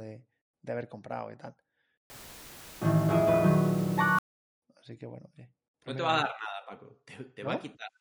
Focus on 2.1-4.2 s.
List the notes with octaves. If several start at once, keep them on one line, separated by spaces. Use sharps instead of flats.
A1 D#3 E3
F1 E4 G#4 D#5 E5
F1 A#1 B4
D#3 F#3
A5 A#5 C#6 D6 F#6